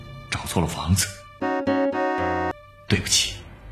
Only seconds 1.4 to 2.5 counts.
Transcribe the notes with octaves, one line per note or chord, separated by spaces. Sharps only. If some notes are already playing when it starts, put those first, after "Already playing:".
C#4 D#4 F#4
C#4 D#4 F#4
C#4 D#4 F#4
F2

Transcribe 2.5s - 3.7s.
对不起。”